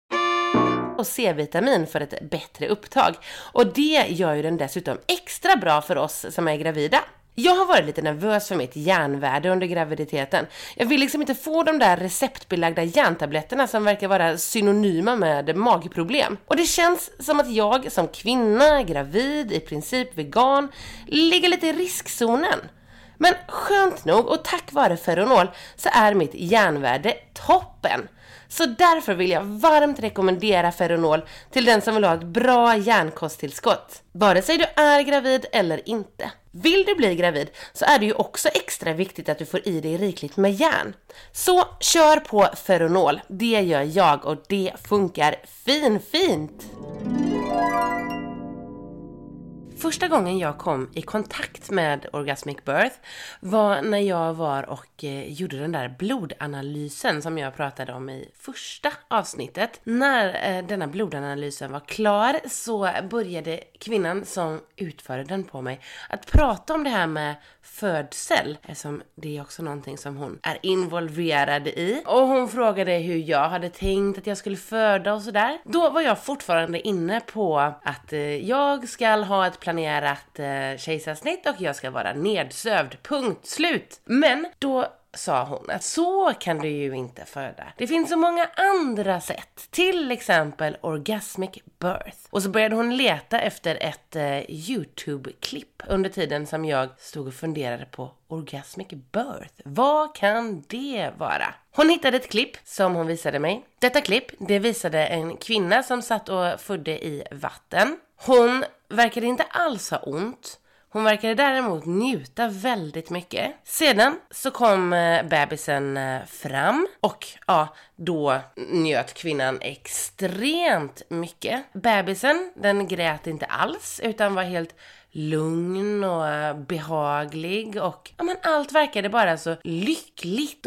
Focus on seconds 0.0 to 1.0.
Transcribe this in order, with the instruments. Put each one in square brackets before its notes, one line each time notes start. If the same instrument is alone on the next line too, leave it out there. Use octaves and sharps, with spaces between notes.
[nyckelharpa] F4 D5
[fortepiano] B1 C#6